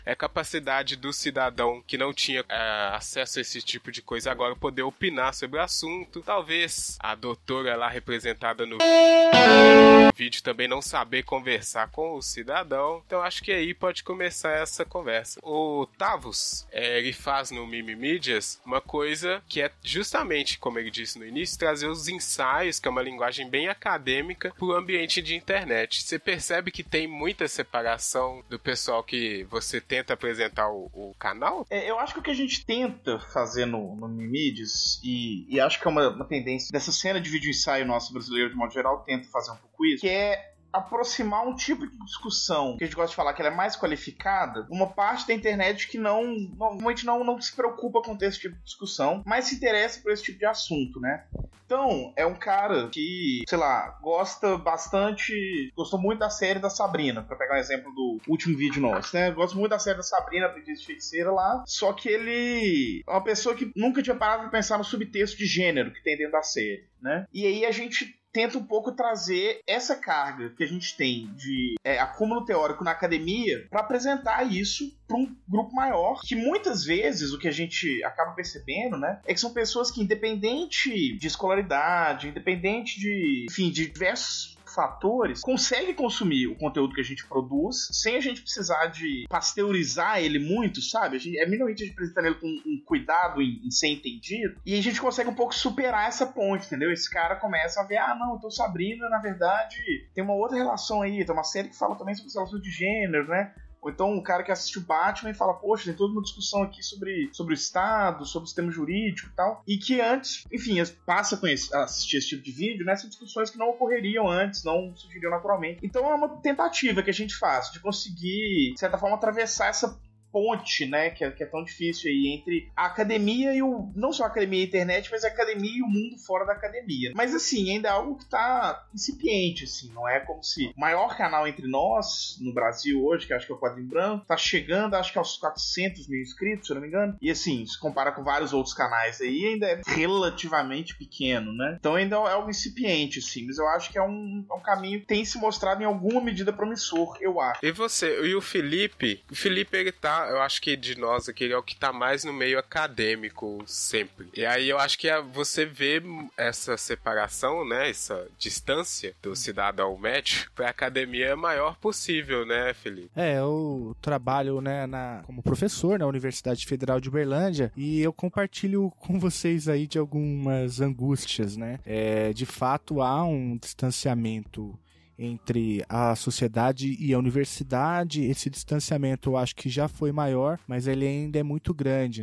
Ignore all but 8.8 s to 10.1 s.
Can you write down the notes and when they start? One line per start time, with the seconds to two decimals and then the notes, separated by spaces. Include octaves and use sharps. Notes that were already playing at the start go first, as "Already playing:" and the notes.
Already playing: E4
9.34 B3
9.46 A3 C#4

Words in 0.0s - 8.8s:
é capacidade do cidadão que não tinha é, acesso a esse tipo de coisa agora poder opinar sobre o assunto. Talvez a doutora lá representada no